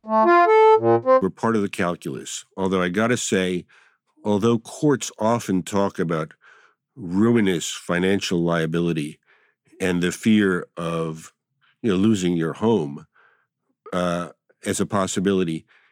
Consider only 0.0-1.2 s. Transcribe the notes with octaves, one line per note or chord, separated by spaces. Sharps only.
A3
F4
A4
A#2
C4